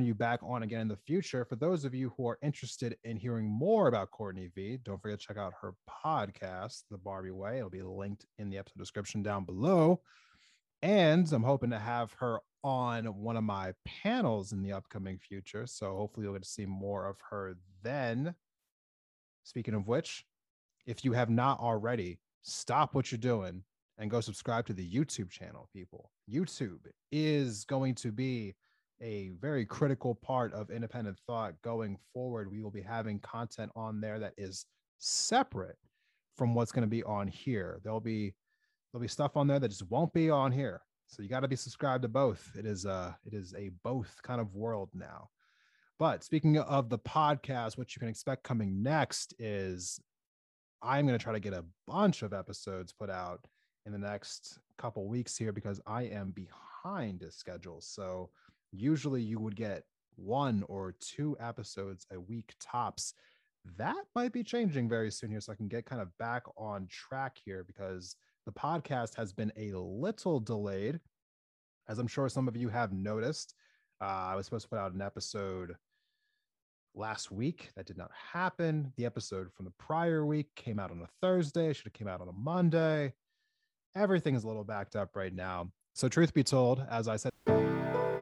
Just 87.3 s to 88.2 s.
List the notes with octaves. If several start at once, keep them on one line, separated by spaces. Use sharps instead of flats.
C2 C3 E3 A4
B4